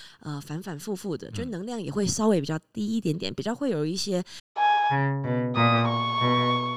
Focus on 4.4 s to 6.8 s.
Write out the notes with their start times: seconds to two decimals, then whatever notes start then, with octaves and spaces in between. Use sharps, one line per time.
4.58 G#5
4.91 C#3
5.23 B2
5.55 A#2 D#6
5.89 C#6
6.21 B2